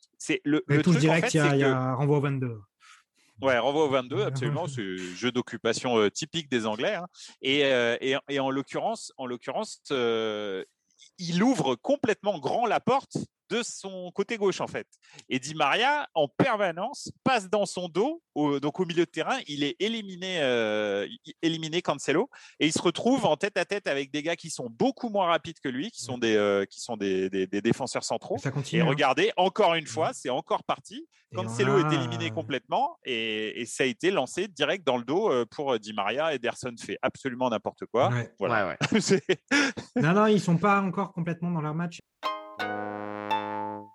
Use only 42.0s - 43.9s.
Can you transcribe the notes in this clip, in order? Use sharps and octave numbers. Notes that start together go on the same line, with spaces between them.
D#4 G#4 C6
G#2 A#3 B3 F#5
A5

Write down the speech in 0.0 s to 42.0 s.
c'est le, le touche direct, il y, a, renvoi 22. Ouais, renvoi au 22, absolument. C'est jeu d'occupation euh, typique des Anglais. Hein. Et, euh, et, et, en l'occurrence, en l'occurrence, euh, il ouvre complètement grand la porte de son côté gauche en fait. Et Di Maria en permanence passe dans son dos, donc au milieu de terrain, il est éliminé, euh, éliminé Cancelo et il se retrouve en tête à tête avec des gars qui sont beaucoup moins rapides que lui, qui sont des, euh, qui sont des, des, des, défenseurs centraux. Ça continue, et hein. regardez, encore une fois, c'est encore parti. Cancelo est éliminé complètement et, et, ça a été lancé direct dans le dos euh, pour Di Maria. Ederson fait absolument n'importe quoi. Voilà. non, non, ils sont pas encore complètement dans leur match.